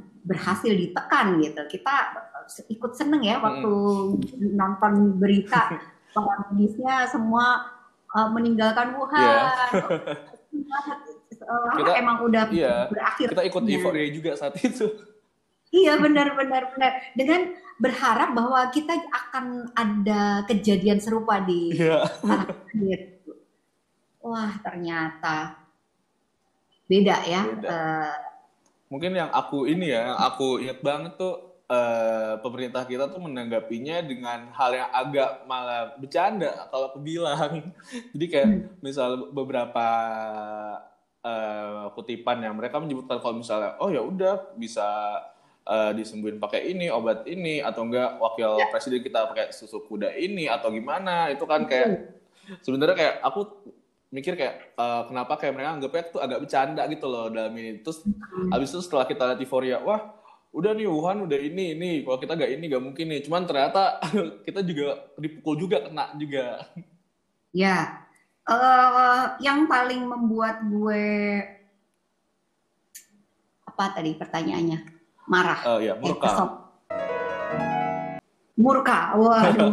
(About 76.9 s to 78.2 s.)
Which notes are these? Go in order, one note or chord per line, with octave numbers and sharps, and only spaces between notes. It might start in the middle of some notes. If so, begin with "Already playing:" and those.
Already playing: F#2 E3 D#5 E5
C#5
B4
B4
C#5
D#5
F#2 D#3 A#3 E5
G#5
F#5
E5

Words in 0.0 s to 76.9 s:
berhasil ditekan gitu. Kita ikut seneng ya waktu nonton berita para medisnya semua eh, meninggalkan Wuhan. Oh, Kita- emang udah iya, berakhir. Kita ikut Iya. euforia juga saat itu. Iya benar benar benar. Dengan berharap bahwa kita akan ada kejadian serupa di Iya. air. Wah ternyata beda ya. Beda. Eh, Mungkin yang aku ini ya, yang aku ingat banget tuh eh, pemerintah kita tuh menanggapinya dengan hal yang agak malah bercanda kalau aku bilang. Jadi kayak misal beberapa eh, kutipan yang mereka menyebutkan kalau misalnya oh ya udah bisa eh, disembuhin pakai ini obat ini atau enggak wakil presiden kita pakai susu kuda ini atau gimana itu kan kayak sebenarnya kayak aku mikir kayak eh, kenapa kayak mereka anggapnya tuh agak bercanda gitu loh dalam ini. Terus habis itu setelah kita lihat euforia wah udah nih Wuhan udah ini ini. Kalau kita gak ini gak mungkin nih. Cuman ternyata kita juga dipukul juga kena juga. Ya, Eh, yang paling membuat gue apa tadi pertanyaannya? Marah. Eh, ya Eh, murka kesel.